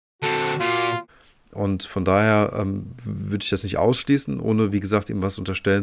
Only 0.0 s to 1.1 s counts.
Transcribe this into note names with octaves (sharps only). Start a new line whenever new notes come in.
D3 C4 F#4 A4
A#2 F4